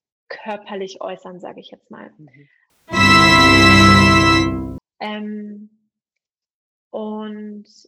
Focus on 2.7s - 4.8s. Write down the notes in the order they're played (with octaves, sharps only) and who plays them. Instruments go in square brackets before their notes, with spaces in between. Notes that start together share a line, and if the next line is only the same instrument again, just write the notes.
[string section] G1 C2 E4 C6 E6 B6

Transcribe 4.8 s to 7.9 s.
Ähm, und